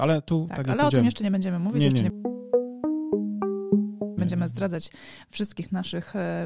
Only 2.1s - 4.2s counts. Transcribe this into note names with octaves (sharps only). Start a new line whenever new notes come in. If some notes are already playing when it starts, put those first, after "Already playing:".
Already playing: G#3
B3
B3
D#4
G#3
G4
G#3
G#3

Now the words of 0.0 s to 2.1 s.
Ale tu, tak, tak ale o tym jeszcze nie będziemy mówić, nie, jeszcze nie, nie,